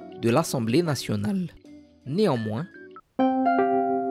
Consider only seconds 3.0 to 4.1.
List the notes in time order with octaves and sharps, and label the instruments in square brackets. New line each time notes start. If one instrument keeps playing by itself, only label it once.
[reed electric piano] C4 [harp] G5
[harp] F5
[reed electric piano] G4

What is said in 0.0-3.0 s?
de l'Assemblée nationale. Néanmoins,